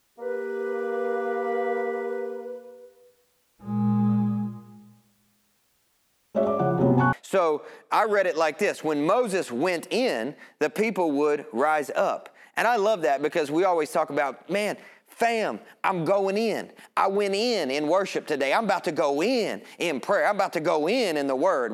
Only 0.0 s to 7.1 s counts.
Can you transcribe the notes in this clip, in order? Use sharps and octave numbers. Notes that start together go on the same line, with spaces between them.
A#3 G4 B4
A#2 G#3
G#3 C#4 F#4 C#5 D5 E5
D6
C#3 F3 F#5
C3 F#3 B3 C#4
G#5 A5 C#6 F#6